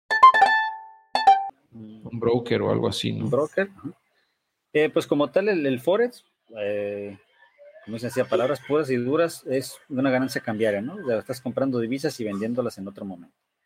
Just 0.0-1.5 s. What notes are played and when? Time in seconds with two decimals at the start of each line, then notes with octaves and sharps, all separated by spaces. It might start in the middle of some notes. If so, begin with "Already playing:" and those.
0.11 A5
0.23 C6
0.34 A5
0.42 G5
0.46 A5
1.15 A5
1.27 G5